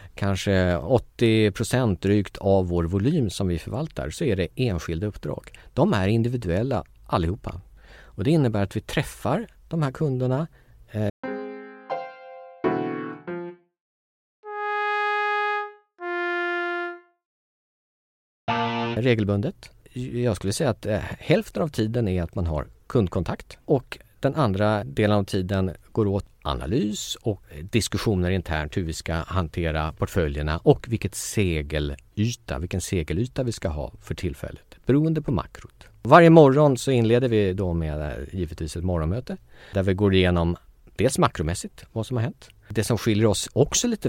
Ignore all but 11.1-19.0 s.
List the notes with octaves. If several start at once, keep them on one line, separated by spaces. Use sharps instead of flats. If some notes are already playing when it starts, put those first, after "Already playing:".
G#3 C4
C5 F5 G5 C6
B2 D3 E3 B3 C4 F#4
F3
G#4
F4
A#2 F5 A5 D6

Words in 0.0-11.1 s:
kanske 80% drygt av vår volym som vi förvaltar så är det enskilda uppdrag. De är individuella allihopa. Och det innebär att vi träffar de här kunderna eh,